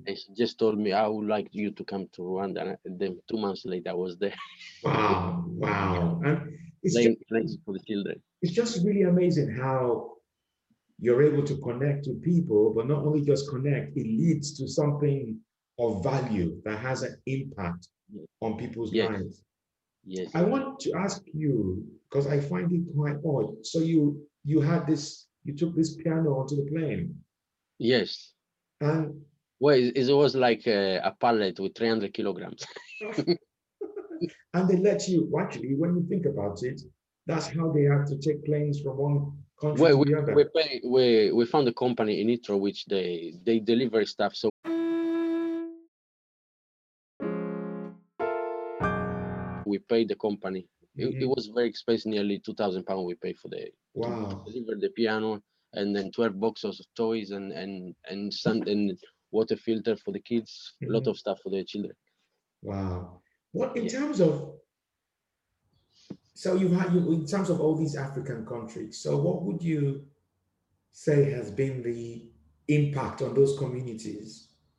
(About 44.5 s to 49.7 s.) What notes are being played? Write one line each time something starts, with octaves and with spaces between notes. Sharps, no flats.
E4
F3 G#3 C#4
F4 A4 A#4 E5
E1 F#2 G#4 D#5 D6 G6